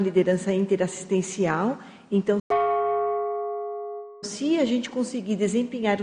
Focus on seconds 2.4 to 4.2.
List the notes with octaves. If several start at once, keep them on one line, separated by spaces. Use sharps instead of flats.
G#4 F5 C#6